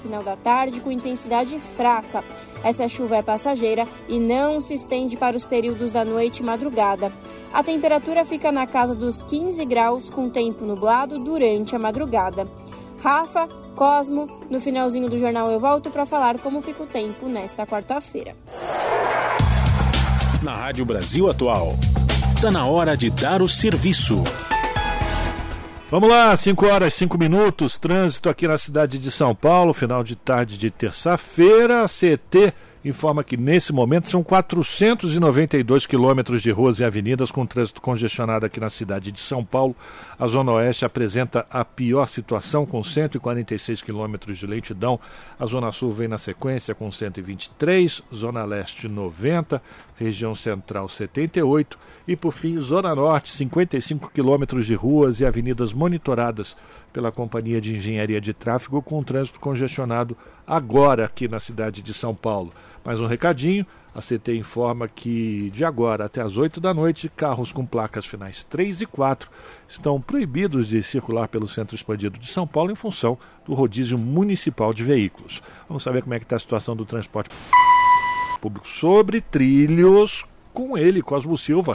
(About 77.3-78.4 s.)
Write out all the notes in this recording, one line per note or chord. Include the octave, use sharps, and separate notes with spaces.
B5